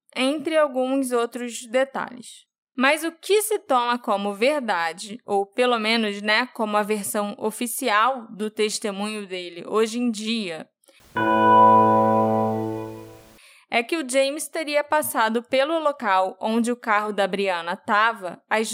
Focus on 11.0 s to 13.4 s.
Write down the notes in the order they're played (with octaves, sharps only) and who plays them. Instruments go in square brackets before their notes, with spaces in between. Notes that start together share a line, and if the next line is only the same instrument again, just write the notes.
[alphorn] A2 [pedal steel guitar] B4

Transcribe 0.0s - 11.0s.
entre alguns outros detalhes. Mas o que se toma como verdade, ou pelo menos né, como a versão oficial do testemunho dele hoje em dia,